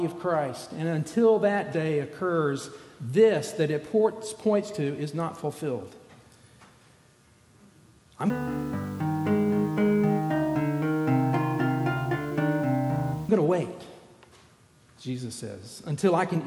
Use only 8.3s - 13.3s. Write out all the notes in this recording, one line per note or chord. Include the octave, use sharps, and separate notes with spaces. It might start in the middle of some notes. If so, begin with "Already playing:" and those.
Already playing: D2 B3
D3
G2
D#3
G2 G#3
D#3
D#2 G#3
D#3
D2 D#4
D3
D#3
C3
D#3 F4
C3 F4
D2 F4
D3 F4
D#3 D4
C3
D#2